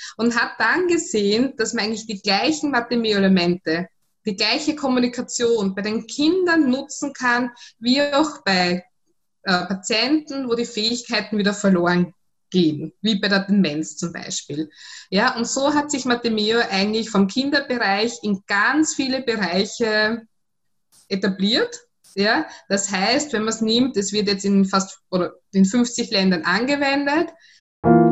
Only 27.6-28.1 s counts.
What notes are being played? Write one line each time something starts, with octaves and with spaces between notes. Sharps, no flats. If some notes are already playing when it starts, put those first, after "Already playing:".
E3 A#3 F4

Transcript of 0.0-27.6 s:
und hat dann gesehen, dass man eigentlich die gleichen Mathemie-Elemente, die gleiche Kommunikation bei den Kindern nutzen kann, wie auch bei äh, Patienten, wo die Fähigkeiten wieder verloren gehen, wie bei der Demenz zum Beispiel. Ja, und so hat sich Matemeo eigentlich vom Kinderbereich in ganz viele Bereiche etabliert. Ja, das heißt, wenn man es nimmt, es wird jetzt in fast oder in 50 Ländern angewendet,